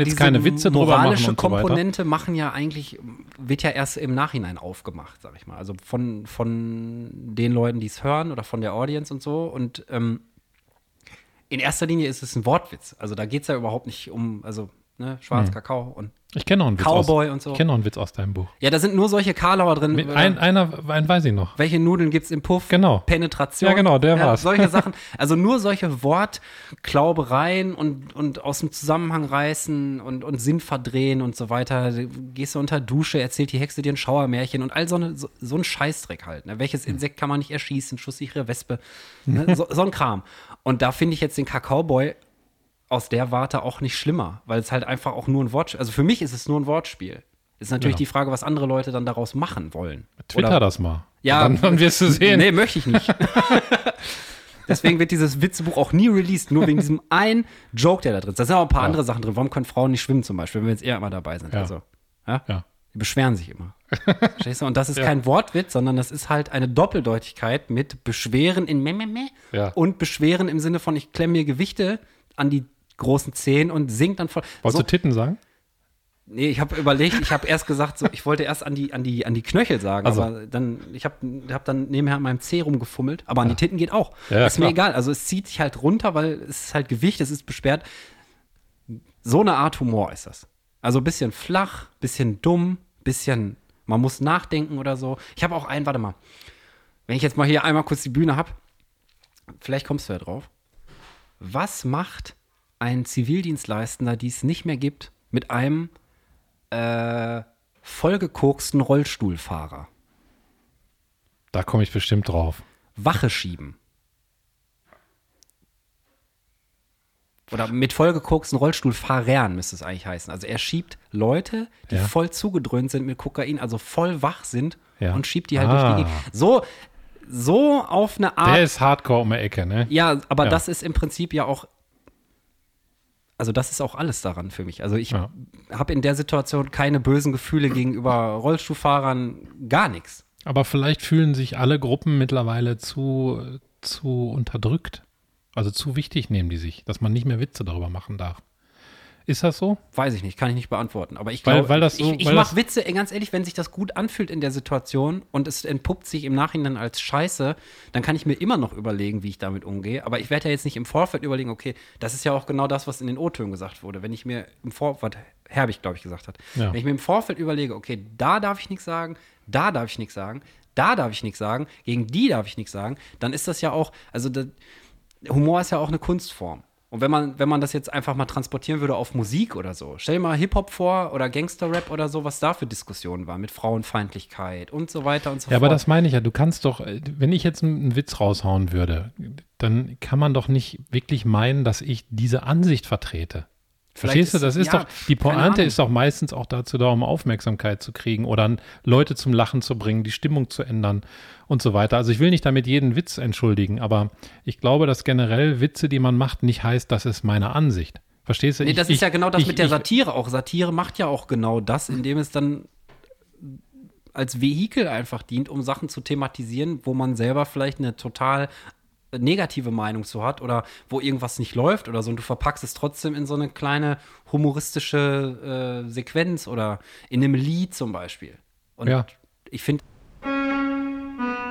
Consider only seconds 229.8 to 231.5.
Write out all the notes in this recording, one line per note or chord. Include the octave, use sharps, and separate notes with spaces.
C#4
B3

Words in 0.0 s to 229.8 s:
jetzt keine Witze drüber machen moralische und so. Komponente machen ja eigentlich, wird ja erst im Nachhinein aufgemacht, sag ich mal. Also von, von den Leuten, die es hören oder von der Audience und so. Und ähm, in erster Linie ist es ein Wortwitz. Also da geht es ja überhaupt nicht um, also ne, Schwarz, Kakao und Ich kenne noch einen Witz Cowboy aus, und so. Ich kenne noch einen Witz aus deinem Buch. ja, da sind nur solche Karlauer drin. Mit äh, ein, einer, einen weiß ich noch. welche Nudeln gibt's im Puff? Genau. Penetration. Ja, genau, der war's. Solche Sachen. Also nur solche Wortklaubereien und, und aus dem Zusammenhang reißen und, und Sinn verdrehen und so weiter. Gehst du unter Dusche, erzählt die Hexe dir ein Schauermärchen und all so, eine, so, so ein Scheißdreck halt. Ne? Welches Hm. Insekt kann man nicht erschießen? Schusssichere Wespe. Ne? So, so ein Kram. Und da finde ich jetzt den Kakaoboy aus der Warte auch nicht schlimmer, weil es halt einfach auch nur ein Wortspiel, also für mich ist es nur ein Wortspiel. Ist natürlich Ja. die Frage, was andere Leute dann daraus machen wollen. Twitter Oder- das mal. Ja, Dann, dann wirst du sehen. Nee, möchte ich nicht. Deswegen wird dieses Witzebuch auch nie released, nur wegen diesem einen Joke, der da drin ist. Da sind auch ein paar Ja. andere Sachen drin. Warum können Frauen nicht schwimmen zum Beispiel, wenn wir jetzt eher immer dabei sind? Ja. Also, ja? Ja. Die beschweren sich immer. Verstehst du? Und das ist kein Wortwitz, sondern das ist halt eine Doppeldeutigkeit mit Beschweren in meh, meh, und Beschweren im Sinne von, ich klemme mir Gewichte an die großen Zehen und sing dann voll. Wolltest So, du Titten sagen? nee, ich habe überlegt, ich habe erst gesagt, so, ich wollte erst an die, an die, an die Knöchel sagen, Also. aber dann, ich habe hab dann nebenher an meinem Zeh rumgefummelt, aber an die Titten geht auch. Ja, ja, ist mir klar. egal. Also es zieht sich halt runter, weil es ist halt Gewicht, es ist besperrt. So eine Art Humor ist das. Also ein bisschen flach, bisschen dumm, bisschen, man muss nachdenken oder so. Ich habe auch einen, warte mal, wenn ich jetzt mal hier einmal kurz die Bühne habe, vielleicht kommst du ja drauf. Was macht ein Zivildienstleistender, die es nicht mehr gibt, mit einem äh, vollgekoksten Rollstuhlfahrer? Da komme ich bestimmt drauf. Wache schieben. Oder mit vollgekoksten Rollstuhlfahrern müsste es eigentlich heißen. Also er schiebt Leute, die Ja. voll zugedröhnt sind mit Kokain, also voll wach sind Ja. und schiebt die halt Ah. durch die Gegend. So, so auf eine Art. Der ist Hardcore um die Ecke, ne? Ja, aber Ja. das ist im Prinzip ja auch. Also, das ist auch alles daran für mich. Also, ich Ja. habe in der Situation keine bösen Gefühle gegenüber Rollstuhlfahrern, gar nichts. Aber vielleicht fühlen sich alle Gruppen mittlerweile zu, zu unterdrückt. Also zu wichtig nehmen die sich, dass man nicht mehr Witze darüber machen darf. Ist das so? Weiß ich nicht, kann ich nicht beantworten. Aber ich Weil- glaube, weil das so- ich, ich weil mache Witze, ganz ehrlich, wenn sich das gut anfühlt in der Situation und es entpuppt sich im Nachhinein als Scheiße, dann kann ich mir immer noch überlegen, wie ich damit umgehe. Aber ich werde ja jetzt nicht im Vorfeld überlegen, okay, das ist ja auch genau das, was in den O-Tönen gesagt wurde. Wenn ich mir im Vorfeld, Herbig, glaube ich, gesagt hat, Ja. wenn ich mir im Vorfeld überlege, okay, da darf ich nichts sagen, da darf ich nichts sagen, da darf ich nichts sagen, gegen die darf ich nichts sagen, dann ist das ja auch, also das, Humor ist ja auch eine Kunstform. Und wenn man, wenn man das jetzt einfach mal transportieren würde auf Musik oder so, stell dir mal Hip-Hop vor oder Gangster-Rap oder so, was da für Diskussionen waren mit Frauenfeindlichkeit und so weiter und so Ja, fort. aber das meine ich ja. Du kannst doch, äh, wenn ich jetzt einen Witz raushauen würde, dann kann man doch nicht wirklich meinen, dass ich diese Ansicht vertrete. Verstehst du? Das ist ja, doch, die Pointe ist doch meistens auch dazu da, um Aufmerksamkeit zu kriegen oder Leute zum Lachen zu bringen, die Stimmung zu ändern und so weiter. Also ich will nicht damit jeden Witz entschuldigen, aber ich glaube, dass generell Witze, die man macht, nicht heißt, das ist meine Ansicht. Verstehst du? Nee, Ich- das ich- ist ja genau das ich- mit der ich- Satire auch. Satire macht ja auch genau das, indem es dann als Vehikel einfach dient, um Sachen zu thematisieren, wo man selber vielleicht eine total negative Meinung zu hat oder wo irgendwas nicht läuft oder so und du verpackst es trotzdem in so eine kleine humoristische äh, Sequenz oder in einem Lied zum Beispiel. Und Ja. ich finde